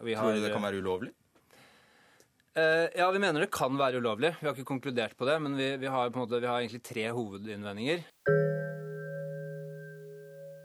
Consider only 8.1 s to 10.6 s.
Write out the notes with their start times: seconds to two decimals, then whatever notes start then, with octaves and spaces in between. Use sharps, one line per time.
8.26 D#3 G#4 C#5 G6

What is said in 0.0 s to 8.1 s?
Vi har, Tror du det kan være ulovlig? Eh, ja, vi mener det kan være ulovlig. Vi har ikke konkludert på det. Men vi, vi, har, måte, vi har, egentlig tre hovedinnvendinger.